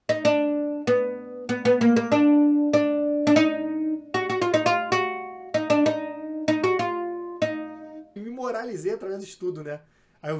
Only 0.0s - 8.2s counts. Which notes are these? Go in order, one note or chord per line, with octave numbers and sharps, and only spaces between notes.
D#4
D4
B3
B3
B3
A#3
A#3
D4
D4
D4
D#4
F#4
F#4
F4
D#4
F4
F#4
D#4
D4
D#4
D#4
F#4
F4
D#4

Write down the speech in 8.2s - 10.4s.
me moralizei através do estudo, né? Aí eu